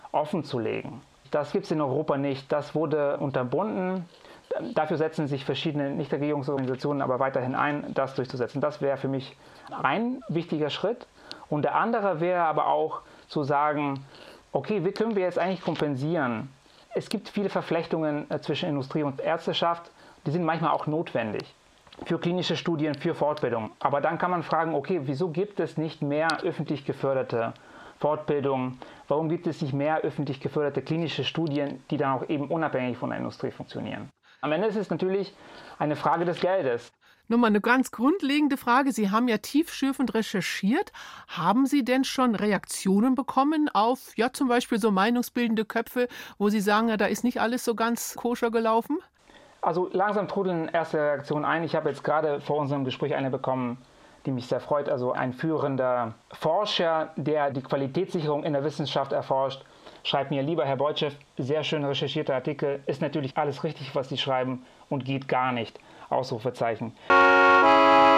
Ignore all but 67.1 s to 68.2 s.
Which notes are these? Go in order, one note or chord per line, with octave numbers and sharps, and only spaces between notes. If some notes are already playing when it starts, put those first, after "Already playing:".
Already playing: C#4 F#4 A#4
C#4 E4 G#4